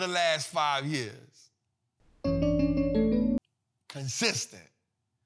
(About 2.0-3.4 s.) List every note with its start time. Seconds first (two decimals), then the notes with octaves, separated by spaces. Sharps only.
2.24 G#1 F#2 E3 C#4 C#5
2.42 D4 D5
2.59 C#4 C#5
2.77 C#4 C#5
2.95 A3 A4
3.12 B3 B4